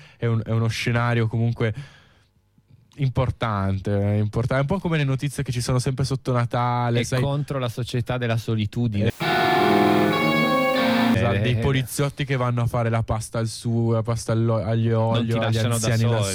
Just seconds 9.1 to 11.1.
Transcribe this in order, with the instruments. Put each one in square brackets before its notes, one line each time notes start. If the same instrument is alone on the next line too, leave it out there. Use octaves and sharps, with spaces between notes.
[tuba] F#1 [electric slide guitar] E3 F4 F#4
[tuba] G#2
[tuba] D#2 [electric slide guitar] C#5
[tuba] C4
[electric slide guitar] A#3 C5 D5